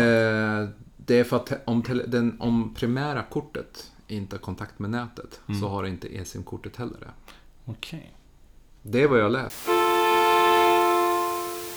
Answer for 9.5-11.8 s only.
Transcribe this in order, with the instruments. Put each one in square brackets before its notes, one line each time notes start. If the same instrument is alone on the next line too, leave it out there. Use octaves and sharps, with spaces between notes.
[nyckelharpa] F4 A4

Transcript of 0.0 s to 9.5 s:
Eh, det är för att om, den, om primära kortet inte har kontakt med nätet Mm. så har inte eSIM-kortet heller det. Okej. Det är vad jag lär.